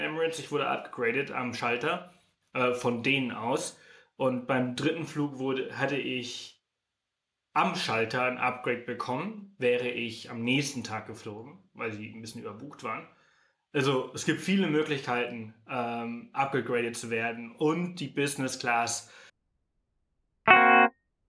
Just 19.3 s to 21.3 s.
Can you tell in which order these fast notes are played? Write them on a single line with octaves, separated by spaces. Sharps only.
A3 F#4 C4 A#3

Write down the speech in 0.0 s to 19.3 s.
Emirates, ich wurde upgradet am Schalter äh, von denen aus. Und beim dritten Flug wurde, hatte ich am Schalter ein Upgrade bekommen, wäre ich am nächsten Tag geflogen, weil sie ein bisschen überbucht waren. Also es gibt viele Möglichkeiten, ähm, upgegradet zu werden und die Business Class